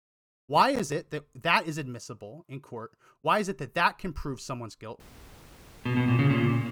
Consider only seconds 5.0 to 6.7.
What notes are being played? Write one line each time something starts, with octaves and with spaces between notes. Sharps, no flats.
B2
B2
A#2
C#3
A#2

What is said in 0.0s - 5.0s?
Why is it that that is admissible in court? Why is it that that can prove someone's guilt?